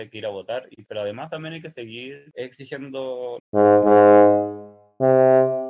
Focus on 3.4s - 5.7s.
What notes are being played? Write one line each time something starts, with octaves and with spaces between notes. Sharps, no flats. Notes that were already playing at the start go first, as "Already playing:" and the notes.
G#2
G#2
C3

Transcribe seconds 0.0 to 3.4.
hay que ir a votar, pero además también hay que seguir exigiendo